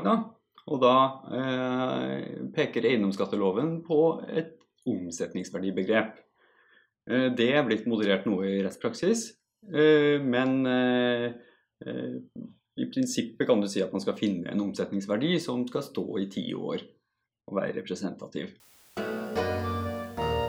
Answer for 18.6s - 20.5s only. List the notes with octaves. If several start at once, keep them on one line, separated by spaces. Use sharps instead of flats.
B1 A3 E4 F#4
F#2 A#3 D4 F#4 B4 D#5
D6
D5
A#1 D#2 A#2 A#5